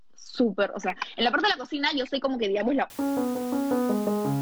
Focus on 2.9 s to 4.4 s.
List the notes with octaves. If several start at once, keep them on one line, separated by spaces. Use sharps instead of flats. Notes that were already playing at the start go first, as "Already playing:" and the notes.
C#4
B3
B3
C#4
B3
G#3
G#3
C#3